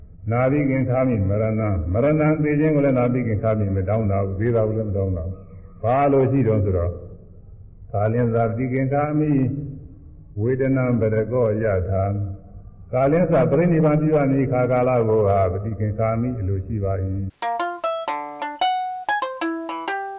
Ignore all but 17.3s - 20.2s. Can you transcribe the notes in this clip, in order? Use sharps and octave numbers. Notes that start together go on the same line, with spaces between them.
A#3
F4
E5
D3
D4
F#5
G#5
C5
E4
E3
G4